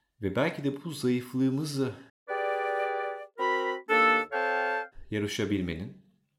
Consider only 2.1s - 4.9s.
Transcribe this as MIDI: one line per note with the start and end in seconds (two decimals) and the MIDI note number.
2.29 3.22 67
2.29 3.22 68
2.29 3.22 71
2.29 3.22 74
3.38 3.74 60
3.38 3.74 66
3.38 3.74 70
3.38 3.74 83
3.88 4.20 39
3.88 4.20 58
3.88 4.20 62
3.88 4.20 69
4.32 4.81 60
4.32 4.81 69
4.32 4.81 73
4.32 4.81 77
4.32 4.81 79
4.32 4.81 81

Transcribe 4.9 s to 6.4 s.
yarışabilmenin